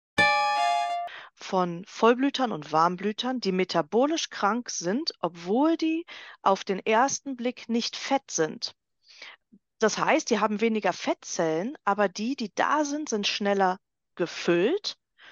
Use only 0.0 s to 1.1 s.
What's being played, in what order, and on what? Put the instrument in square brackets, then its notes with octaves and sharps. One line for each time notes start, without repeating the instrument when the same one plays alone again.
[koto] D5 [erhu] G#5
[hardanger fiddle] F5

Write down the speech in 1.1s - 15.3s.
von Vollblütern und Warmblütern, die metabolisch krank sind, obwohl die auf den ersten Blick nicht fett sind. Das heißt, die haben weniger Fettzellen, aber die, die da sind, sind schneller gefüllt